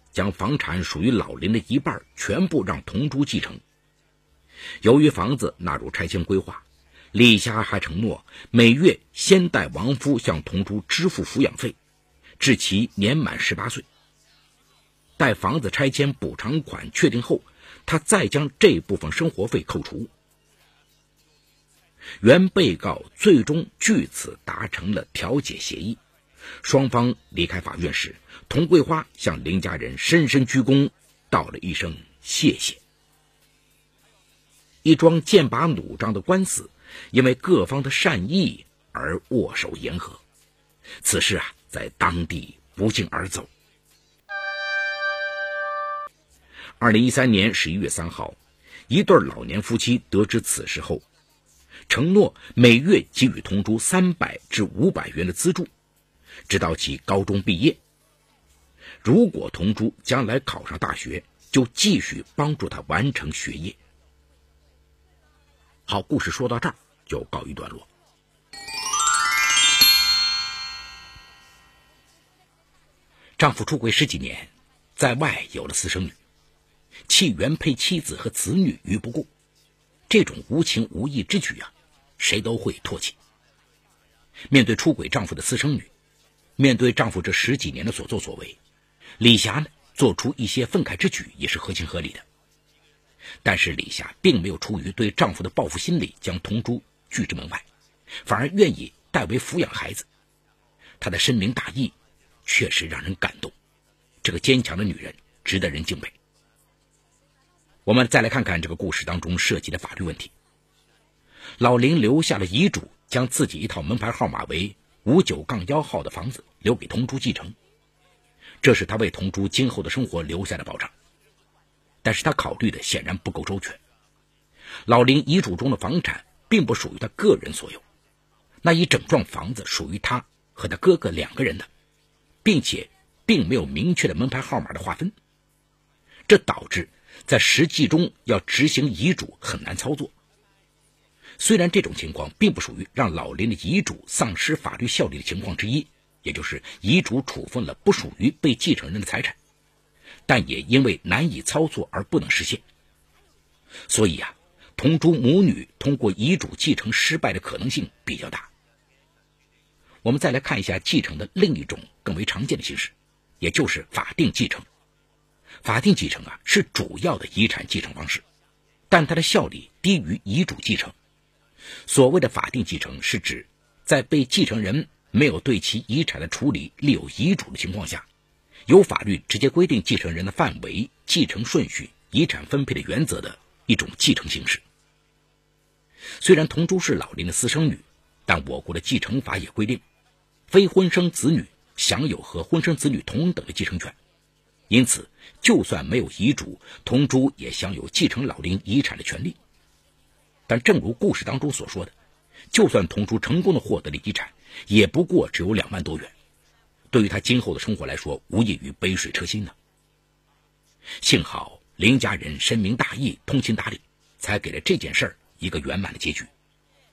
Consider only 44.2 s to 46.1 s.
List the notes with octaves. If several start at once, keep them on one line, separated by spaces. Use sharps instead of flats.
D5 G5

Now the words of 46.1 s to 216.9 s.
二零一三年十一月三号，一对老年夫妻得知此事后，承诺每月给予同珠三百至五百元的资助，直到其高中毕业。如果同珠将来考上大学，就继续帮助他完成学业。好，故事说到这儿就告一段落。丈夫出轨十几年，在外有了私生女。弃原配妻子和子女于不顾，这种无情无义之举啊，谁都会唾弃。面对出轨丈夫的私生女，面对丈夫这十几年的所作所为，李霞呢做出一些愤慨之举也是合情合理的。但是李霞并没有出于对丈夫的报复心理将童珠拒之门外，反而愿意代为抚养孩子。她的深明大义确实让人感动，这个坚强的女人值得人敬佩。我们再来看看这个故事当中涉及的法律问题。老林留下了遗嘱，将自己一套门牌号码为五九杠幺号的房子留给童珠继承，这是他为童珠今后的生活留下的保障。但是他考虑的显然不够周全。老林遗嘱中的房产并不属于他个人所有，那一整幢房子属于他和他哥哥两个人的，并且并没有明确的门牌号码的划分，这导致。在实际中要执行遗嘱很难操作。虽然这种情况并不属于让老林的遗嘱丧失法律效力的情况之一，也就是遗嘱处分了不属于被继承人的财产，但也因为难以操作而不能实现。所以啊，同珠母女通过遗嘱继承失败的可能性比较大。我们再来看一下继承的另一种更为常见的形式，也就是法定继承。法定继承啊是主要的遗产继承方式，但它的效力低于遗嘱继承。所谓的法定继承是指，在被继承人没有对其遗产的处理立有遗嘱的情况下，有法律直接规定继承人的范围、继承顺序、遗产分配的原则的一种继承形式。虽然童珠是老林的私生女，但我国的继承法也规定，非婚生子女享有和婚生子女同等的继承权。因此，就算没有遗嘱，童珠也享有继承老林遗产的权利。但正如故事当中所说的，就算童珠成功的获得了遗产，也不过只有两万多元，对于他今后的生活来说，无异于杯水车薪呢。幸好林家人深明大义、通情达理，才给了这件事儿一个圆满的结局，